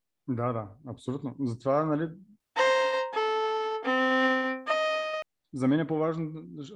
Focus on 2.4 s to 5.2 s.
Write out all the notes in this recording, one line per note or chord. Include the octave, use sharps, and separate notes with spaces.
C5 A#5
A4
C4
D#5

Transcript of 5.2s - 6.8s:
за мен е по-важно